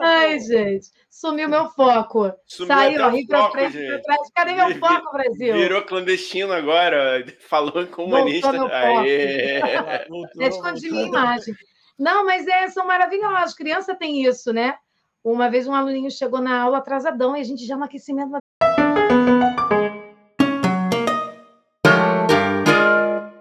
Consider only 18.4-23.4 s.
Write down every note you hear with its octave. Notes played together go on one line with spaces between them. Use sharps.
E5
D4
G#4
B3
B3
F#5
D6
G#3
C#4
F#3
A#3
D#5
F3 G#3 A3 G4 A#4 C#5
G2 G4 A#4
G#3 F4 G#4 A#4 D5 D#5